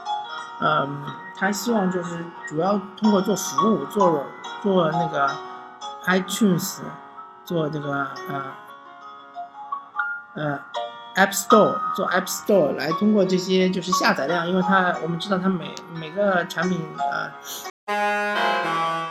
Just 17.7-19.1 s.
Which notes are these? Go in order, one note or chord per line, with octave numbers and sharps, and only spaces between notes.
G#3
F3 F#3 A#3 E4 G#4 C5
E3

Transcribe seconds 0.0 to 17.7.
嗯。他希望就是主要通过做服务，做做那个 iTunes，做这个呃呃 App Store，做 App Store 来通过这些就是下载量，因为它我们知道它每每个产品呃